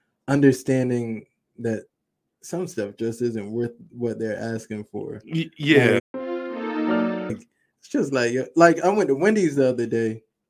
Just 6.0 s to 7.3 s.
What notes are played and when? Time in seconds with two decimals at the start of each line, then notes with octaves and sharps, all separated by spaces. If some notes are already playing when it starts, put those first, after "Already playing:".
6.14 C4 F4
6.46 A#3 D#4 A4
6.88 F#3 D5 F6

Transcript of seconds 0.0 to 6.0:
understanding that some stuff just isn't worth what they're asking for. yeah.